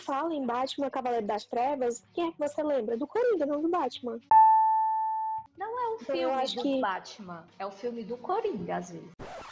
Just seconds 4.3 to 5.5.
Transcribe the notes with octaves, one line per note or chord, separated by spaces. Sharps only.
A5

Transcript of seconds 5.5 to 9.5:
Não é o Então, eu filme acho do que- Batman, é o filme do Coringa, às vezes.